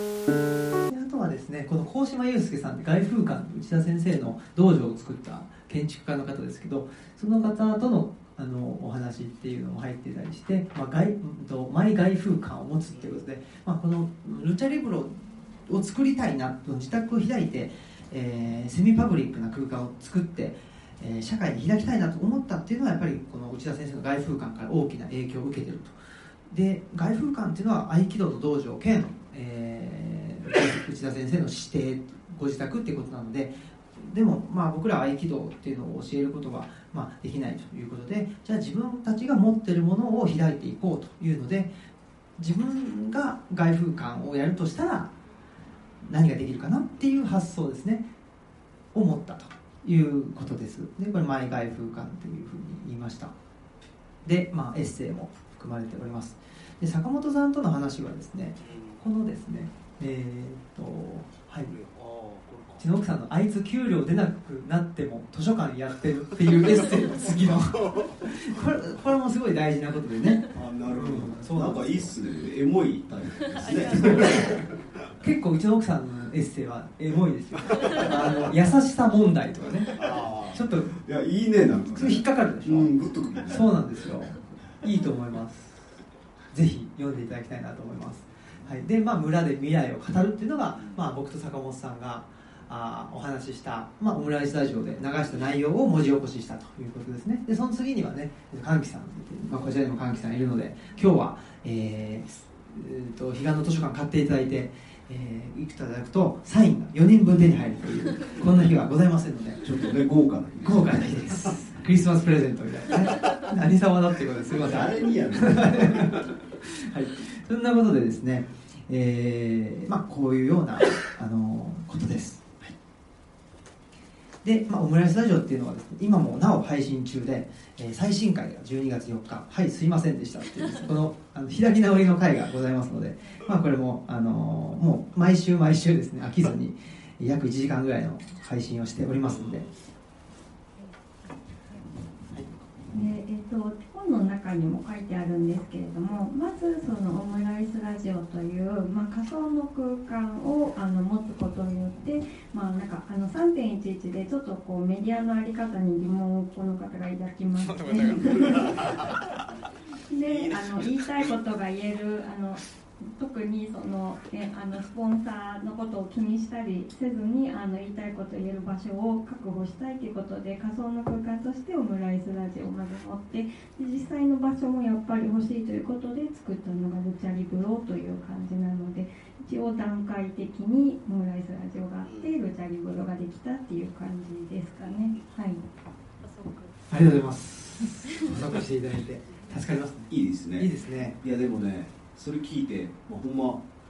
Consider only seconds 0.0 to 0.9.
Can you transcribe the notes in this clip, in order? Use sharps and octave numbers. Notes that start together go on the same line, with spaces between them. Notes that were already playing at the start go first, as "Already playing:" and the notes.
Already playing: G#3
D3
F#4